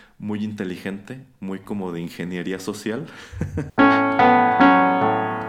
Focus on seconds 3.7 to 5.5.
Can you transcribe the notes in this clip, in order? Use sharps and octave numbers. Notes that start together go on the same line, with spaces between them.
A2 C#4
A2 B3
F#3 C#4
A2